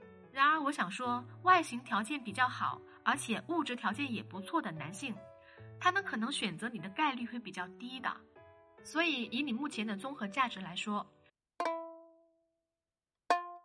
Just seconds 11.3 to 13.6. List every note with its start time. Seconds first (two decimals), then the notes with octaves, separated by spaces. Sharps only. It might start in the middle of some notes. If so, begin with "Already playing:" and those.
11.60 F4
11.65 E4
13.30 F4